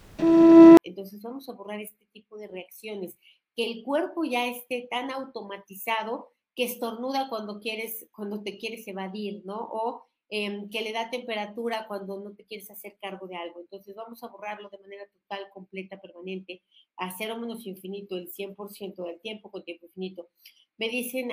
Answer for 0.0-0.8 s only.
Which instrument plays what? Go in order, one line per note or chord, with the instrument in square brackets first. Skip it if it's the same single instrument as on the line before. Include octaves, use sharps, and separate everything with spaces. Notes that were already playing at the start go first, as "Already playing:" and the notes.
[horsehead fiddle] E4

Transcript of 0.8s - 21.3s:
Entonces, vamos a borrar este tipo de reacciones el cuerpo ya esté tan automatizado que estornuda cuando quieres, cuando te quieres evadir, ¿no? O em, que le da temperatura cuando no te quieres hacer cargo de algo. Entonces vamos a borrarlo de manera total, completa, permanente, a cero menos infinito, el 100% del tiempo con tiempo infinito. Me dicen